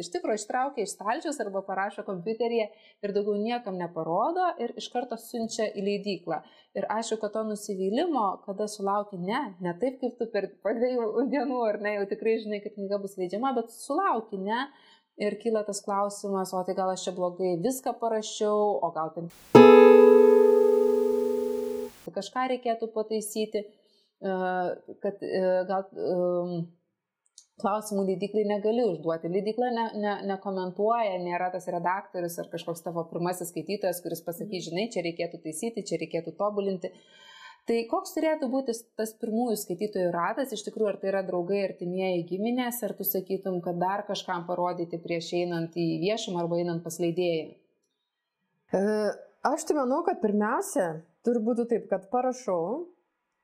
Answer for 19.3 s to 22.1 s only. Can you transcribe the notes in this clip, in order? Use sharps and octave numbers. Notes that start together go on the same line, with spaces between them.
B3 G#4 A4